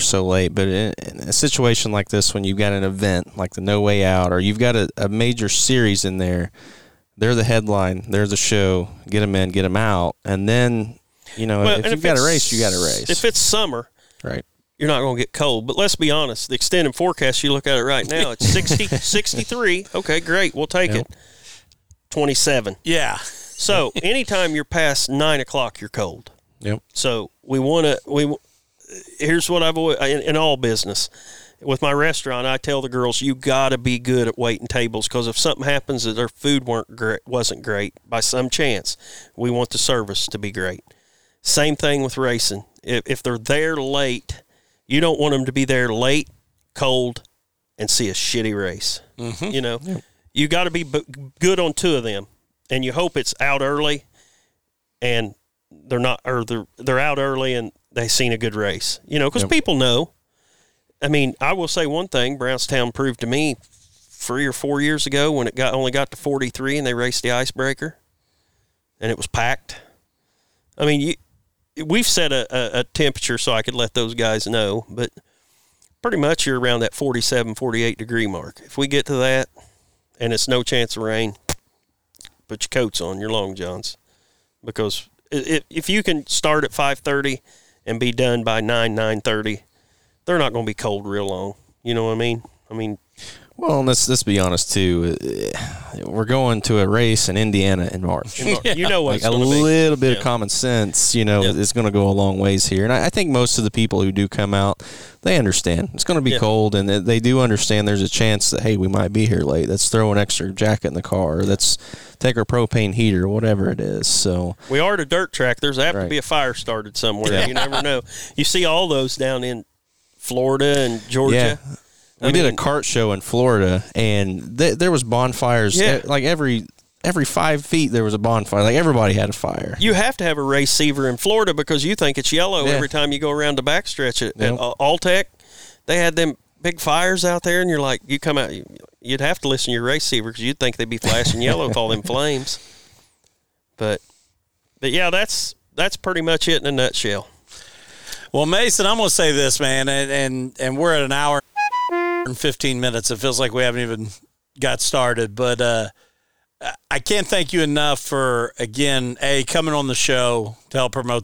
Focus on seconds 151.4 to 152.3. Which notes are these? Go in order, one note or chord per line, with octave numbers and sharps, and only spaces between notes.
G#5
B5
F4